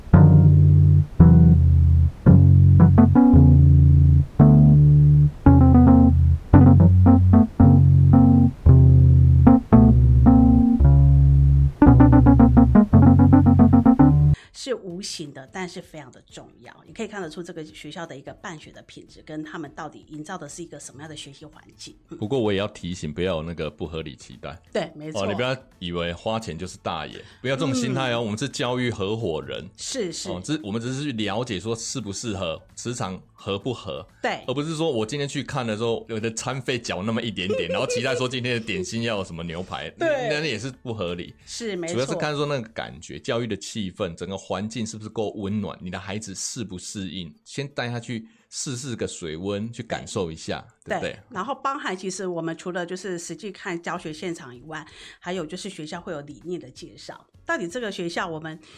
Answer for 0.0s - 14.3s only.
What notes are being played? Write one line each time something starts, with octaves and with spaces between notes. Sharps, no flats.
F#2 D3 D#3 F3
E2 C3 E3 F#3
F#2 C#3 F3 G3
E3 F#3
A3 B3
B3 C#4
E2 C#3
D2 D3 A3 B3
E2 C3 C#4
C4
B3
A#3 C4
F#2 C#3 C4 D4
B3
A#3 C4
E3 F#3
A#3 C4
A3 B3
F#2 C#3 A#3 C4
A#3 C4
E2 C3
A#3 C4
C#2 B2 A3 B3
A#3 C4
C#2 C#3
D4
C#2 B2 B3 C#4
C4 D4
C4 D4
B3 C#4
A#3 C4
A#3 C4
G#3 A#3
F#2 C#3 A3 B3
C#4
A#3 C4
B3 C#4
C4 D4
A#3 C4
A3 B3
A#3 C4
A#3 C4
D#2 D3 C4 D4